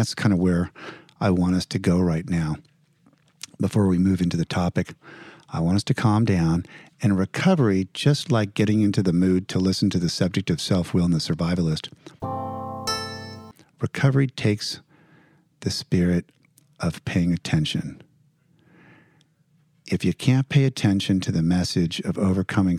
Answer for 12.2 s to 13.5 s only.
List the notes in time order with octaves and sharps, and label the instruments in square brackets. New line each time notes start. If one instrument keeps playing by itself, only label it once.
[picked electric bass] G2 C3 E3 [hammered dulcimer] A3 C4 D6
[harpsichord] A4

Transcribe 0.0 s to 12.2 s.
that's kind of where I want us to go right now. Before we move into the topic, I want us to calm down. And recovery, just like getting into the mood to listen to the subject of self will and the survivalist,